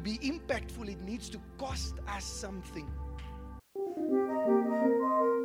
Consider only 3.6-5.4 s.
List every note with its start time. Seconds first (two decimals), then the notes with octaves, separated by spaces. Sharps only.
3.76 G4
3.87 F4
3.97 D#4
4.08 C4 G4
4.26 D#5 A#5
4.45 A#3 G4
4.63 D#5 A#5
4.82 C4 A#4
5.00 D#5 C6
5.18 A#4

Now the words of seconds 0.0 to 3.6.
be impactful, it needs to cost us something.